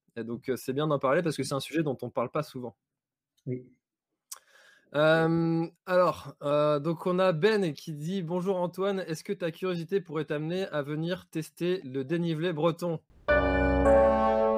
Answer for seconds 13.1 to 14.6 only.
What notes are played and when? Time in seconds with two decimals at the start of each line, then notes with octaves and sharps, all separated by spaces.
13.28 C2 F#2 D5 F#6 A6
13.85 A3 C#5 G5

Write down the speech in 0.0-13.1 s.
Et donc c'est bien d'en parler parce que c'est un sujet dont on ne parle pas souvent. Oui. Euh, alors, euh, donc on a Ben qui dit bonjour Antoine, est-ce que ta curiosité pourrait t'amener à venir tester le dénivelé breton?